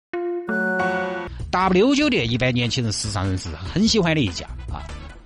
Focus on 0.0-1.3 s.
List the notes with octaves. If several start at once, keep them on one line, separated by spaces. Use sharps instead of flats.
F4
F#3 A3 F#6
F2 F#5 C#6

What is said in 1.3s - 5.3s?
，W 酒店一般年轻人、时尚人士很喜欢的一家啊。